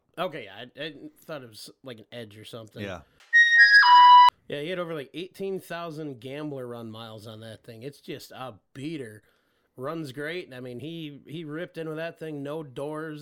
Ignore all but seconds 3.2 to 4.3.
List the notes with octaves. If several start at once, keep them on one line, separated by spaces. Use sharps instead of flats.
A#6
G#6
B5